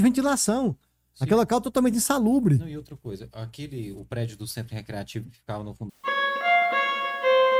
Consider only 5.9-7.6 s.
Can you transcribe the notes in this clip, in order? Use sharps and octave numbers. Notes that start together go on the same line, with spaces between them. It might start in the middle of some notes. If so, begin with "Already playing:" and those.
C#5
F5
C#5
C5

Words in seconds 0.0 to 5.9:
ventilação. Sim. Aquele local totalmente insalubre. Não, e outra coisa, aquele, o prédio do centro recreativo que ficava no fundo